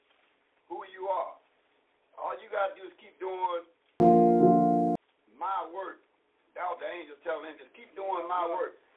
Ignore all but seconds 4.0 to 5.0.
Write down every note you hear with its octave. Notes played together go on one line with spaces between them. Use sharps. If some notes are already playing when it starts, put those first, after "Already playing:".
Already playing: D3 F3 A#3 F4
D3 F3 A#3 F4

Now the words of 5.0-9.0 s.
my work. That was the angel telling them, just keep doing my work.